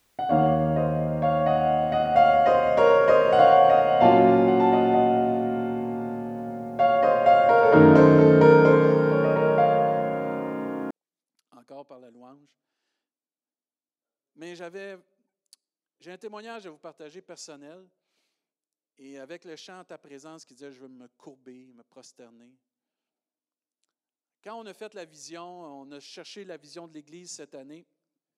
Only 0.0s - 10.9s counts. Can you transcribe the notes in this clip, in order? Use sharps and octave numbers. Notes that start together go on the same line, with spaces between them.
F#5
D#2 D#3 A#3 C#5 F5
C5 D#5
C#5 F5
D#5 F#5
D#5 F#5
C#5 F5
C5 D#5
A#4 C#5
C5 D#5
F#5
C#5 F5
D#5 F#5
A#2 F#3 A#3 C#4 F4 F5 A5
F#5
A5
D#5 F#5
D#5 F#5
C#5 F5
C5 D#5
C#5 F5
A#4 C#5
A4
F#2 D#3 A3 D#4 A#4
A4 C5
A4
A#4
A4 C5
C#5
D#5
A#4 C#5
C#5 F5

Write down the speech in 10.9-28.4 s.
encore par la louange. Mais j'avais, j'ai un témoignage à vous partager personnel. Et avec le chant ta présence qui disait Je veux me courber, me prosterner. Quand on a fait la vision, on a cherché la vision de l'Église cette année.